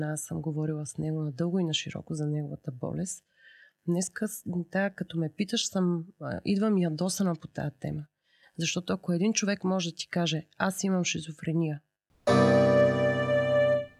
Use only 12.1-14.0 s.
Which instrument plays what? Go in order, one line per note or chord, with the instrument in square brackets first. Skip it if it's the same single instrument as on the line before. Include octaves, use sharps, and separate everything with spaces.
[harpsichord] C2 G2 B3 [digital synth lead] D5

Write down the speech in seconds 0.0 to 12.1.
Аз съм говорила с него надълго и на широко за неговата болест. Днеска, като ме питаш, съм, идвам ядосана по тази тема. Защото ако един човек може да ти каже, аз имам шизофрения,